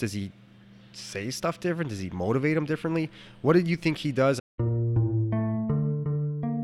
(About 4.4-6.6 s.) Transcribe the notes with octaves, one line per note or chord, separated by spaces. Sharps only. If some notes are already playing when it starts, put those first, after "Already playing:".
A#2
A2
A3
D3
D3
A#3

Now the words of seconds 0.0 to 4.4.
Does he say stuff different? Does he motivate them differently? What did you think he does?